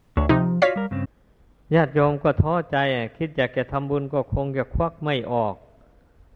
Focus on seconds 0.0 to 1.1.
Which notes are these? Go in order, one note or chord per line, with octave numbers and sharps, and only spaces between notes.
D2 D3 D4 C#5
C3 F3 D#4
F4 F#4 C#5 D5 F5 B6
G3 A#4
G2 C#3 C4